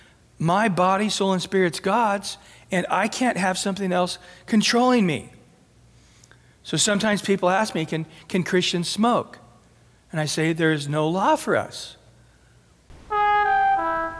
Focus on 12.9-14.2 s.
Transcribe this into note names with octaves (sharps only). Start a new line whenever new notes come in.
G#4
G5
E4